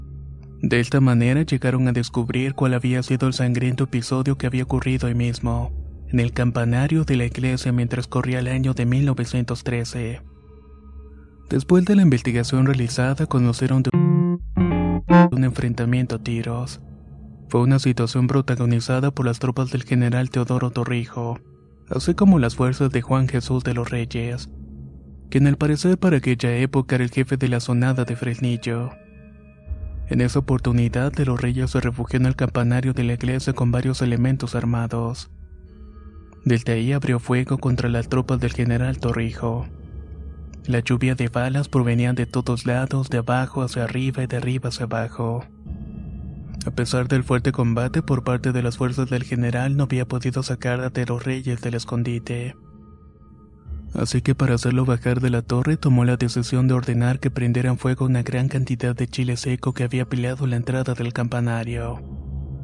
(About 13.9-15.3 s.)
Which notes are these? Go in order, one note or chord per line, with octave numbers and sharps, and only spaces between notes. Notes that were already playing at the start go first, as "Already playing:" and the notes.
D3 F3
G#1
F1 F#2 F3
F2 D4 G#4
F3 E4 F4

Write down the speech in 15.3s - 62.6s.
un enfrentamiento a tiros. Fue una situación protagonizada por las tropas del general Teodoro Torrijo, así como las fuerzas de Juan Jesús de los Reyes, quien al parecer para aquella época era el jefe de la zonada de Fresnillo. En esa oportunidad, de los Reyes se refugió en el campanario de la iglesia con varios elementos armados. Desde ahí abrió fuego contra las tropas del general Torrijo. La lluvia de balas provenía de todos lados, de abajo hacia arriba y de arriba hacia abajo. A pesar del fuerte combate por parte de las fuerzas del general, no había podido sacar a de los reyes del escondite. Así que para hacerlo bajar de la torre tomó la decisión de ordenar que prendieran fuego una gran cantidad de chile seco que había peleado la entrada del campanario.